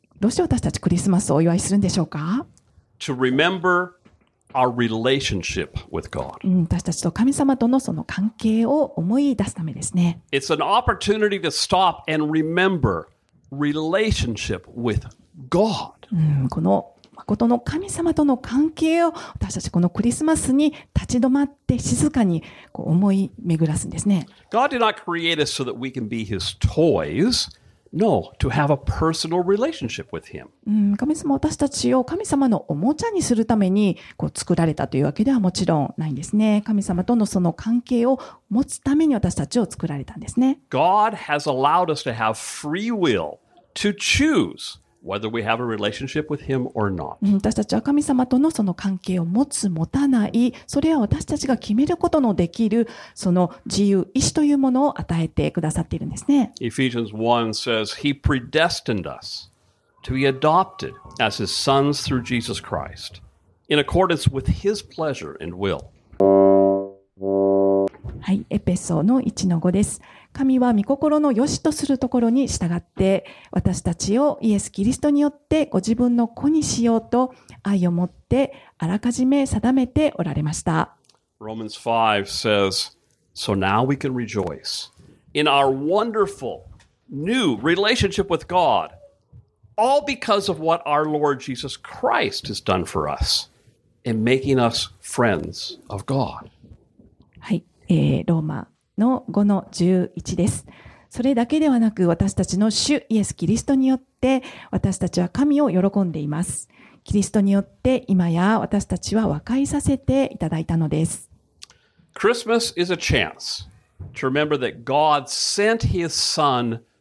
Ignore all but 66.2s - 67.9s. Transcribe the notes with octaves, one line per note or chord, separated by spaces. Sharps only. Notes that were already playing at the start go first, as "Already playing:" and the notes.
Already playing: G2
G2